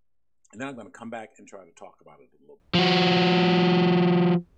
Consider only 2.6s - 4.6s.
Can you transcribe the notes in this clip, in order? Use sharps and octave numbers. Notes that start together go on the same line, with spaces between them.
F3 F#4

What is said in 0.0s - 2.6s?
and then I'm going to come back and try to talk about it a little